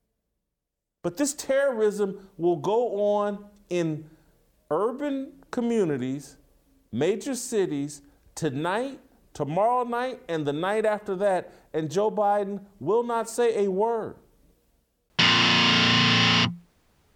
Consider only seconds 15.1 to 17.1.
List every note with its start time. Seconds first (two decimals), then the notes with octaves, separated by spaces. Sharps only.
15.19 F2 A#2